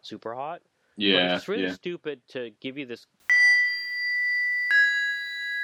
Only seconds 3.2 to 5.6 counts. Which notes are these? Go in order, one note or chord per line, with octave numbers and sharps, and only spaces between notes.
B6
G#6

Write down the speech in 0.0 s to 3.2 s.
super hot. But yeah. it's really yeah. stupid to give you this